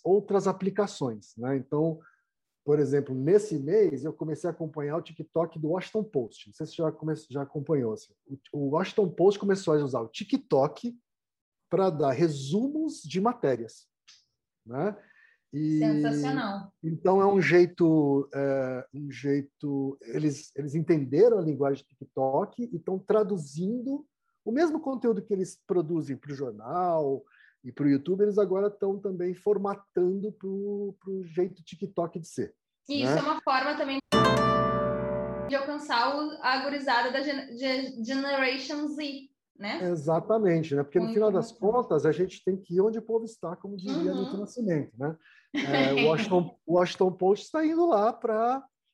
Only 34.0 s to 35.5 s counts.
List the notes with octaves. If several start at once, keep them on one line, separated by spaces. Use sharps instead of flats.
C2 B2 F#3 A3 E4 D5
C5
D5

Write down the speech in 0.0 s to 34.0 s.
outras aplicações. Né? Então, por exemplo, nesse mês eu comecei a acompanhar o TikTok do Washington Post. Não sei se você já, já acompanhou. Assim. O, Washington Post começou a usar o TikTok para dar resumos de matérias. Né? E, Sensacional. Então é um jeito, é, um jeito. Eles, eles entenderam a linguagem do TikTok e estão traduzindo o mesmo conteúdo que eles produzem para o jornal e para o YouTube, eles agora estão também formatando para o jeito TikTok de ser. E né? isso é uma forma também